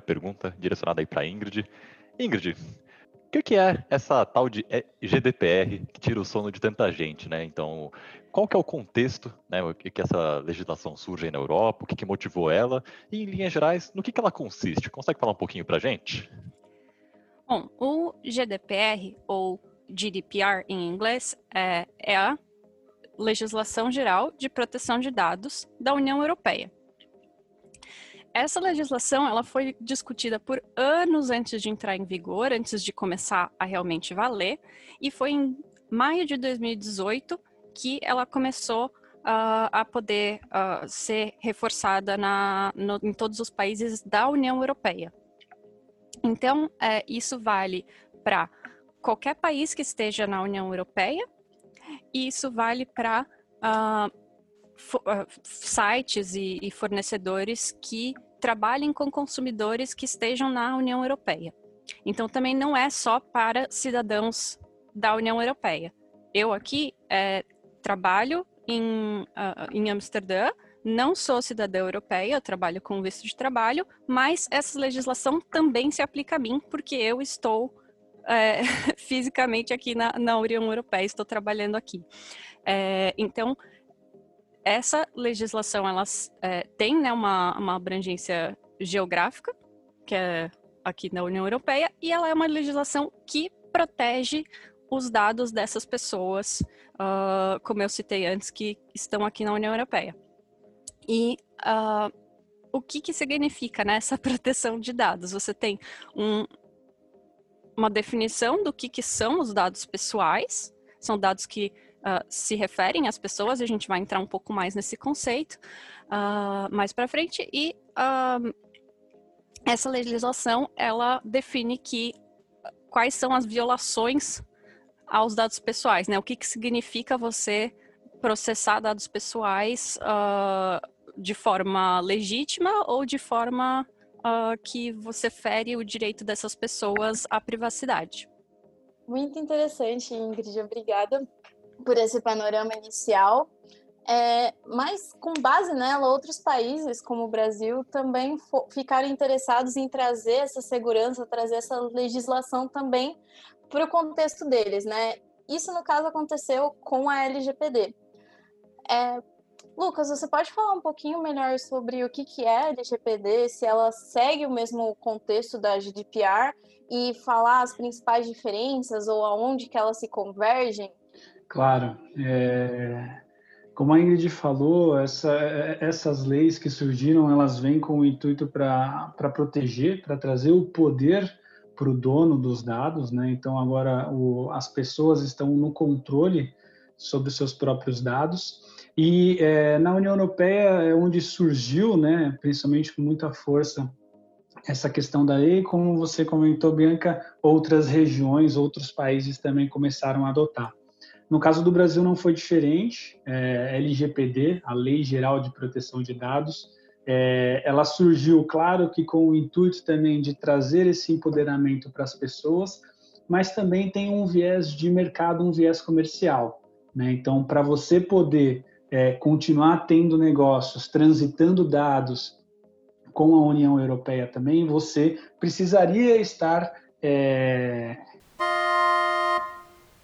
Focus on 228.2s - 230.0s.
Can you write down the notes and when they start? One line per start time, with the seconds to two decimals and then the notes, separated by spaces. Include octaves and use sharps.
228.40 F4 D#5 C6